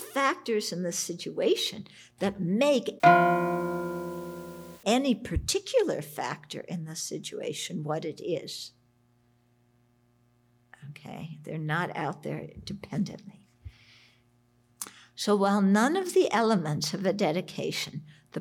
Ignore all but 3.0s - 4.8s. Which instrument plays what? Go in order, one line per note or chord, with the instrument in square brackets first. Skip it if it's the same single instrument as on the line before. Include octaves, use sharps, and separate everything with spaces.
[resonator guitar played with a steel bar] E2 F3 [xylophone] F5